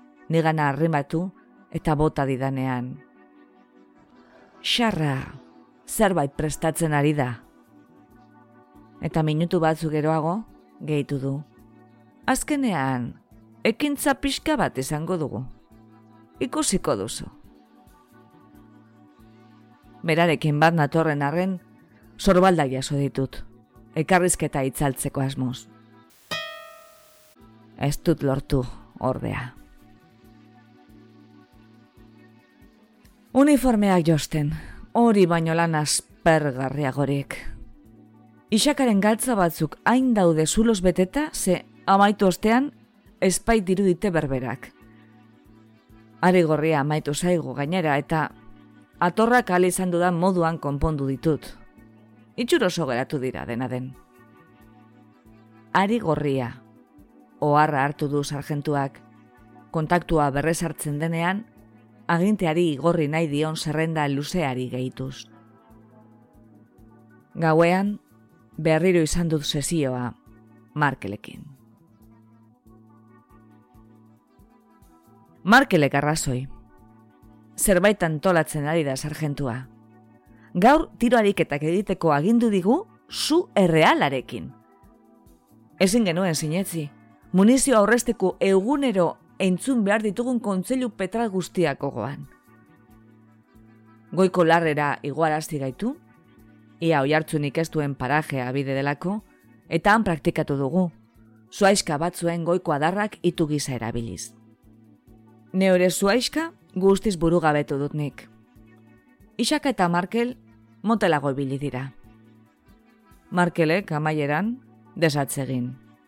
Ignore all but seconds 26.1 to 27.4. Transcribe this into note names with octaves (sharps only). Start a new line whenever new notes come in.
D#5 E5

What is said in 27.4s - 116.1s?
Ez dut lortu, ordea. Uniformeak josten, hori baino lan aspergarriagorik. Isakaren galtza batzuk hain daude zulos beteta, ze amaitu ostean, espait dirudite berberak. Ari gorria amaitu zaigu gainera eta atorrak izan dudan moduan konpondu ditut. Itxuroso geratu dira dena den. Ari gorria, oharra hartu du sargentuak, kontaktua berrezartzen denean, aginteari igorri nahi dion zerrenda luzeari gehituz. Gauean, berriro izan dut sesioa, Markelekin. Markelek arrazoi. Zerbait antolatzen ari da sargentua. Gaur tiro ariketak egiteko agindu digu zu errealarekin. Ezin genuen sinetzi, munizio aurresteko egunero entzun behar ditugun kontzelu petra guztiak gogoan. Goiko larrera iguarazti gaitu, ia oi hartzunik ez duen parajea bide delako, eta han praktikatu dugu, zuaizka batzuen goiko adarrak itu gisa erabiliz. Neore zuaizka guztiz buru gabetu dut nik. Isaka eta Markel motelago ibili dira. Markelek amaieran desatzegin,